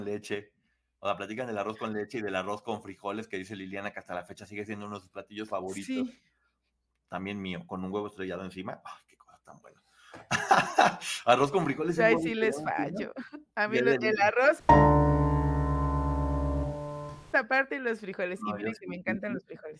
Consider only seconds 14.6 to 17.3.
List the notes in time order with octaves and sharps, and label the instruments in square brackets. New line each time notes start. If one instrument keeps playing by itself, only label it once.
[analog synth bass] C#2 [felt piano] D3 A#5